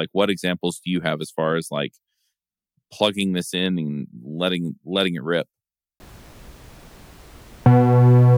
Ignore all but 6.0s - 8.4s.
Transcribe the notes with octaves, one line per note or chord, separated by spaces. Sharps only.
B2